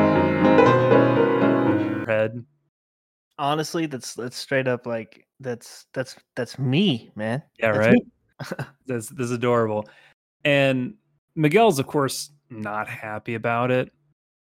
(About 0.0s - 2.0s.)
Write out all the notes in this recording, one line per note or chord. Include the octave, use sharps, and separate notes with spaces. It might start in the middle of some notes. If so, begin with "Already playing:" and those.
Already playing: F#2 D#3 G#3 C4
F#2
D#3 G#3 C4
B4
B2 C5
G#3 C#4 E4 B4
B2 A#4
G#3 C#4 E4
G#2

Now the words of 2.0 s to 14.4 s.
head. Honestly, that's that's straight up like that's that's that's me, man. Yeah, That's right. That's this is adorable. And Miguel's of course not happy about it.